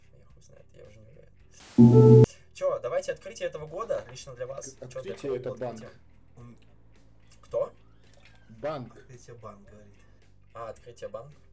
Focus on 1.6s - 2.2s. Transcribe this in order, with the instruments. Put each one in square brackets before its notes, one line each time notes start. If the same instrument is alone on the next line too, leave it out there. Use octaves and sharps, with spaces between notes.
[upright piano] B2
A4
B2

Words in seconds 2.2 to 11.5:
Че, давайте открытие этого года, лично для вас. Чё для Открытие кого это банк. открытие? Кто? Банк. Третья банк говорит. А, открытие банк.